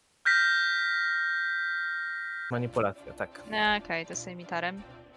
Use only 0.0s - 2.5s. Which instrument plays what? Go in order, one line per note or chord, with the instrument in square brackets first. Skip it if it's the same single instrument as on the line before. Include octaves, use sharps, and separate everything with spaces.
[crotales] F6 G6 A#6 B6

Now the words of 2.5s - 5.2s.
manipulacja, tak. Nie, okej, to jest semitarem.